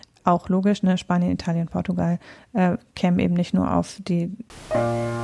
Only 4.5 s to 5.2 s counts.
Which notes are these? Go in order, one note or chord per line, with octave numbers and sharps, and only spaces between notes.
D#5
A#2 D5